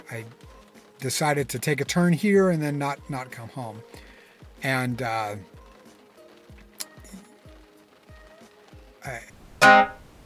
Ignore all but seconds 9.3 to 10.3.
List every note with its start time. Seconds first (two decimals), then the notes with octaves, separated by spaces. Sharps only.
9.62 G#3 C4 D#4